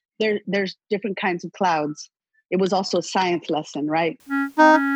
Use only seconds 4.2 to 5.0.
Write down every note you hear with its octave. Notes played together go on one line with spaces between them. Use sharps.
C#4
C4 D#4
C#4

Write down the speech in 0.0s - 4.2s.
there there's different kinds of clouds it was also a science lesson, right?